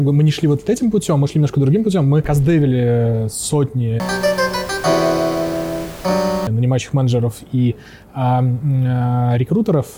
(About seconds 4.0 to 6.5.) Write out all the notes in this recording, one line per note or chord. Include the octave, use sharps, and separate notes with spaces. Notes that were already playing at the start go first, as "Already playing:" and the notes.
Already playing: B2 F#3
G4
D5
C5
B4
G4
E2 C3 E3 F#4
G2 F#3